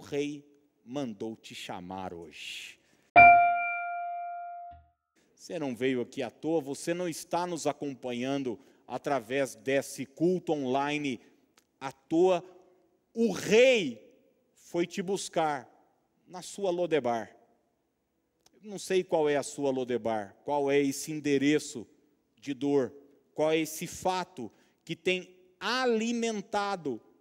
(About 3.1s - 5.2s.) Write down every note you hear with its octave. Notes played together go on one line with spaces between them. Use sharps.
F5 D7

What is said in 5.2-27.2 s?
Você não veio aqui à toa, você não está nos acompanhando através desse culto online à toa. O rei foi te buscar na sua Lodebar. Não sei qual é a sua Lodebar, qual é esse endereço de dor, qual é esse fato que tem alimentado